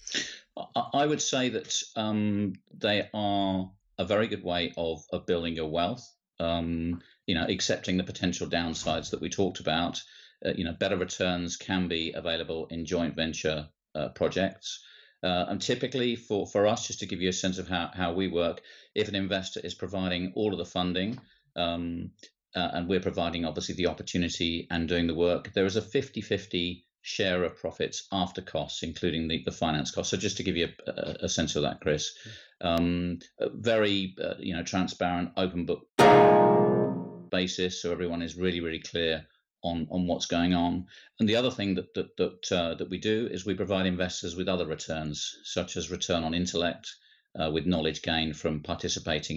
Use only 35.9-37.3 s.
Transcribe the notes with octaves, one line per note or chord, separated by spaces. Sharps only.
C2 A#2 F3 G#3 D#4 G#4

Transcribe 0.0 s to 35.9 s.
I would say that um, they are a very good way of, of building your wealth. Um, you know, accepting the potential downsides that we talked about. Uh, you know, better returns can be available in joint venture uh, projects. Uh, and typically, for, for us, just to give you a sense of how, how we work, if an investor is providing all of the funding, um, uh, and we're providing obviously the opportunity and doing the work, there is a 50 50 share of profits after costs, including the, the finance costs. So just to give you a, a sense of that, Chris, um, very uh, you know transparent, open book